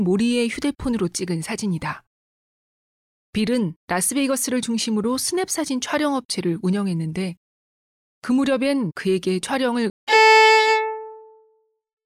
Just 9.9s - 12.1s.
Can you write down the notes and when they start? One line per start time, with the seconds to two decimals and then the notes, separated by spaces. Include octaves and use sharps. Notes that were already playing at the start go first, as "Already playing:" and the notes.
10.09 A4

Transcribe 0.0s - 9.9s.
모리의 휴대폰으로 찍은 사진이다. 빌은 라스베이거스를 중심으로 스냅 사진 촬영 업체를 운영했는데 그 무렵엔 그에게 촬영을